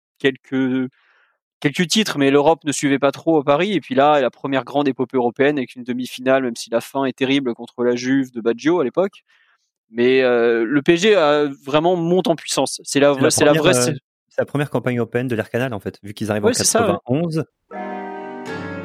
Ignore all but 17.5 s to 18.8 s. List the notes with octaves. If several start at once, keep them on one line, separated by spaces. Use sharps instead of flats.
G3 B3 D#4 F4 G4 A#4 D#5 F#5
D3 B3
G2 D#3 F3 C#4 A4 C#5